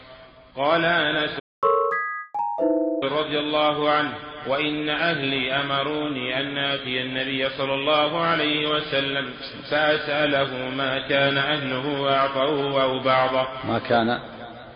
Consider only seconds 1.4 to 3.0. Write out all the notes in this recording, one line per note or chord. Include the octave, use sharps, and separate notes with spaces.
A4 A#4 C#5 C6 C#6 E6
D#6 G#6 B6
G#5 A#5
D#4 E4 B4 C5 E5